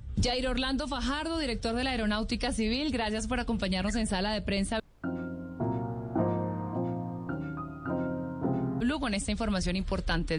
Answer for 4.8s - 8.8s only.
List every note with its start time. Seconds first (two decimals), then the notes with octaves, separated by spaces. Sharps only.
5.03 F#2 F3 C4 D#4 F6
5.60 C2 A#2 F#3 A#3
6.15 G#2 F3 A#3 D#4
6.72 A#2 F3 C4 D#4
7.29 D#2 D#3 F#3 C#4 F6
7.57 D#6
7.85 F#2 C#3 F3 C4 D#4 F6
8.41 C#2 C3 F3 G#3